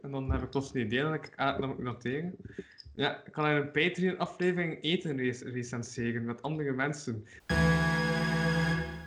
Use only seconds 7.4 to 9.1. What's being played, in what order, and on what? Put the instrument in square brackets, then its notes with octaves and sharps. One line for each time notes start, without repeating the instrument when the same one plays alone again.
[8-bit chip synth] D2 E3 G#6